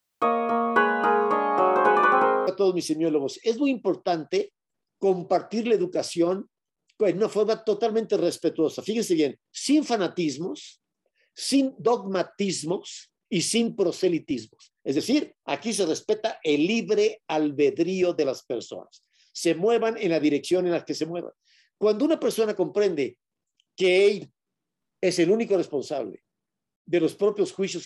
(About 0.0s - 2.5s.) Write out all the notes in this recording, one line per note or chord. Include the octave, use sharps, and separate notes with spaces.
A#3 C#5 D#5
A#3
G#3 B4 C#5
G#3 G#4 A#4
D4 C#5 D#5
F#3
C5
G#3 B4 C#5
D5
B4 C#5
C4
A#4 C5